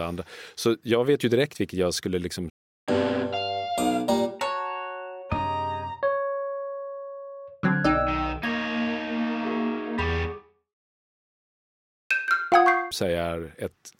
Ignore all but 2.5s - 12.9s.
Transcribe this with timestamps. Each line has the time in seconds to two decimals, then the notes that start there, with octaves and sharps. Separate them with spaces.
2.89 G2 B2 B3 C4
3.34 F5
3.78 B1 D6 D#6
4.08 A#2 G3 A#4
4.41 F#4 C#5 A5 A#5
5.32 F#2 C3 D4 G4 G#4 D#5 A#5
6.03 C#5
7.63 D3 F#3 C4 F6 F#6 G#6
7.84 B1 D#4 D5 G5 E6
8.08 D#3
8.43 A#3 D#4 C#5 G#6 A#6
9.43 F#4 G#4 E5
9.98 E2 G3 B3 G#4 B5 C#6 D6
12.11 G6 D#7 E7
12.28 F6 G6
12.52 F4 F5 F#5 D#6 G#6
12.66 C#6 G6 C7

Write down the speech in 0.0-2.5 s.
andra. Så jag vet ju direkt vilket jag skulle liksom